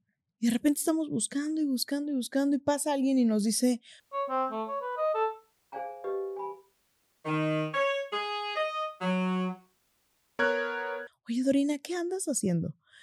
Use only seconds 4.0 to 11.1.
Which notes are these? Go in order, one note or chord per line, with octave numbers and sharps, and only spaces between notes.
C#5
C4
A3
C#5
B4
D#5
A4
G#4 C5 D5 F5 G#5 A#5
G4 B4 D#5
G#5 B5
D#3
C#5
G#4
D#5
F#3
B3 A#4 C#5 F6 F#6 G#6